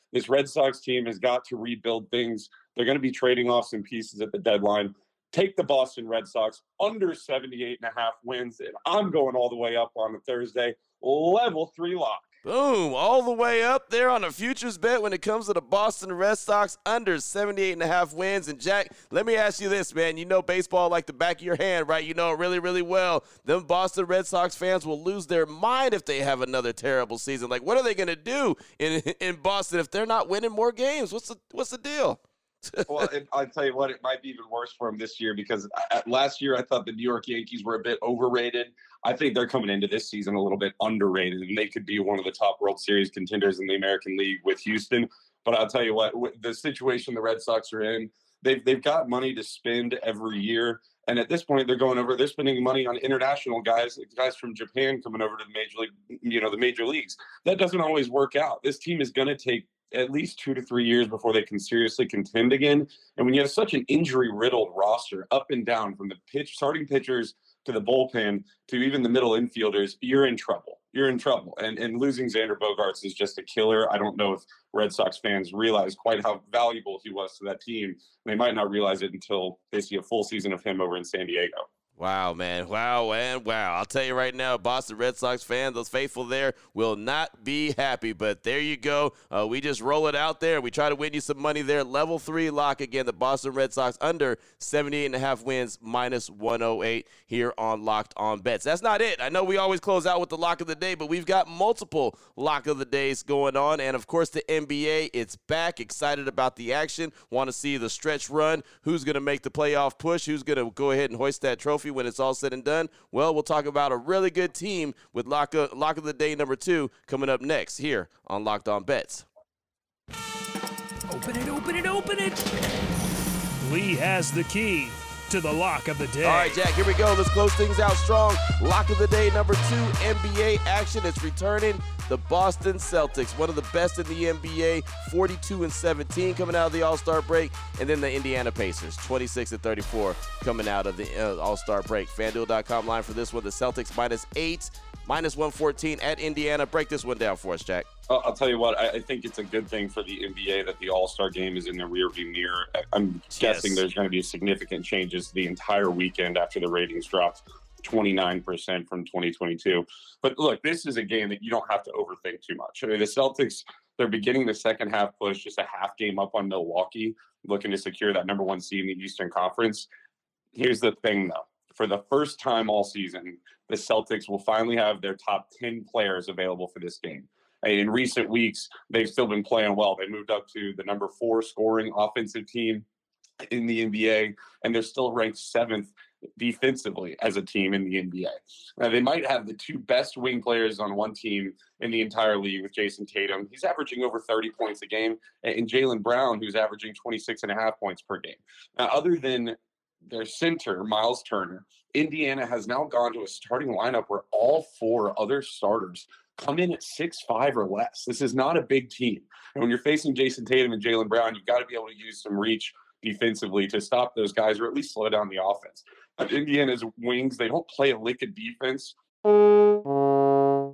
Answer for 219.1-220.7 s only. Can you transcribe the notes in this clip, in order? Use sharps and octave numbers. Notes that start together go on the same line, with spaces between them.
G#3
C#3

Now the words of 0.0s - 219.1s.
This Red Sox team has got to rebuild things. They're going to be trading off some pieces at the deadline take the Boston Red Sox under 78 and a half wins. And I'm going all the way up on a Thursday, level three lock. Boom, all the way up there on a futures bet when it comes to the Boston Red Sox under 78 and a half wins. And Jack, let me ask you this, man. You know baseball like the back of your hand, right? You know it really, really well. Them Boston Red Sox fans will lose their mind if they have another terrible season. Like, what are they going to do in in Boston if they're not winning more games? What's the what's the deal? well, it, I'll tell you what, it might be even worse for him this year because I, last year I thought the New York Yankees were a bit overrated. I think they're coming into this season a little bit underrated, and they could be one of the top World Series contenders in the American League with Houston. But I'll tell you what, the situation the Red Sox are in, they've they've got money to spend every year. And at this point, they're going over. They're spending money on international guys, guys from Japan coming over to the major league, you know, the major leagues. That doesn't always work out. This team is going to take at least two to three years before they can seriously contend again. And when you have such an injury riddled roster up and down from the pitch starting pitchers to the bullpen to even the middle infielders, you're in trouble. You're in trouble. And and losing Xander Bogaerts is just a killer. I don't know if Red Sox fans realize quite how valuable he was to that team. They might not realize it until they see a full season of him over in San Diego. Wow, man. Wow, and wow. I'll tell you right now, Boston Red Sox fans, those faithful there, will not be happy. But there you go. Uh, we just roll it out there. We try to win you some money there. Level three lock again. The Boston Red Sox under 78 and a half wins, minus 108 here on Locked On Bets. That's not it. I know we always close out with the lock of the day, but we've got multiple lock of the days going on. And of course, the NBA, it's back. Excited about the action. Want to see the stretch run. Who's going to make the playoff push? Who's going to go ahead and hoist that trophy? Trophy when it's all said and done? Well, we'll talk about a really good team with Lock of, Lock of the Day number two coming up next here on Locked On Bets. Open it, open it, open it. Lee has the key to the lock of the day. All right, Jack, here we go. Let's close things out strong. Lock of the day number two, NBA action. It's returning the Boston Celtics, one of the best in the NBA, 42 and 17 coming out of the All Star break, and then the Indiana Pacers, 26 and 34 coming out of the uh, All Star break. FanDuel.com line for this one: the Celtics minus eight, minus 114 at Indiana. Break this one down for us, Jack. I'll tell you what, I think it's a good thing for the NBA that the All Star game is in the rearview mirror. I'm yes. guessing there's going to be significant changes the entire weekend after the ratings dropped 29% from 2022. But look, this is a game that you don't have to overthink too much. I mean, the Celtics, they're beginning the second half push, just a half game up on Milwaukee, looking to secure that number one seed in the Eastern Conference. Here's the thing, though. For the first time all season, the Celtics will finally have their top 10 players available for this game. In recent weeks, they've still been playing well. They moved up to the number four scoring offensive team in the NBA, and they're still ranked seventh defensively as a team in the NBA. Now, they might have the two best wing players on one team in the entire league with Jayson Tatum. He's averaging over 30 points a game, and Jaylen Brown, who's averaging 26 and a half points per game. Now, other than their center, Myles Turner, Indiana has now gone to a starting lineup where all four other starters come in at six five or less. This is not a big team. And when you're facing Jayson Tatum and Jaylen Brown, you've got to be able to use some reach defensively to stop those guys or at least slow down the offense. Indiana's wings, they don't play a lick of defense.